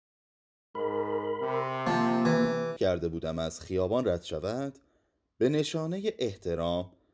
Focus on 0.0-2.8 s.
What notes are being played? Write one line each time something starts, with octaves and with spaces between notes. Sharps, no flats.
G#2 A#4 B5
C3
F3 A#3
E3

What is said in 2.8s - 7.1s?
کرده بودم از خیابان رد شود به نشانه احترام